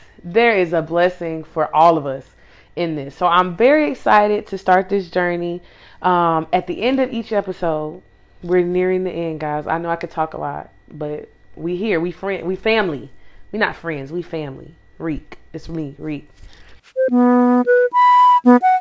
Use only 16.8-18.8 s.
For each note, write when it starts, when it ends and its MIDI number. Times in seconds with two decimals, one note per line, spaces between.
16.97 17.08 72
17.10 17.62 59
17.66 17.86 71
17.93 18.37 83
18.45 18.57 59
18.62 18.76 78